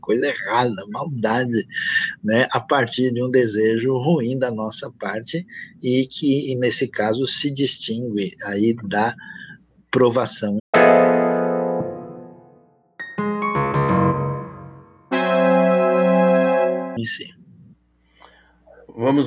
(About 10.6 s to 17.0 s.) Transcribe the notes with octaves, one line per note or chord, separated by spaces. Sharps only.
F3 B3 G#4 A4 D#5 E5
A#6
G#3
C#6
C#2
C#2
F#1
F#3 C4 C5 E5 G#5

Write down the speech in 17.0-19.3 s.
em si. Vamos